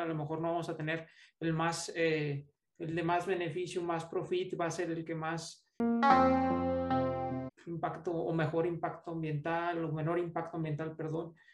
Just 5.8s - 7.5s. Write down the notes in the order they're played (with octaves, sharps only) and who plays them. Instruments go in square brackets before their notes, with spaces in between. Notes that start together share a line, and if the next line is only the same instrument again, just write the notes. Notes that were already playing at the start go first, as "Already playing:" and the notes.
Already playing: [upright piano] A#3
[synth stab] C#4
[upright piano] F2 [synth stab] C4
[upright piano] F2
[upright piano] C3 [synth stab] C4
[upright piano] C3